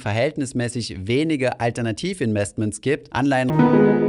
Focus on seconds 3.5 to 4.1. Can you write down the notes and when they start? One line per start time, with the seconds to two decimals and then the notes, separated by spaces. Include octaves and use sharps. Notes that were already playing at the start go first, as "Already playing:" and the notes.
Already playing: D#3
3.59 B3
3.73 G#3
3.88 G#3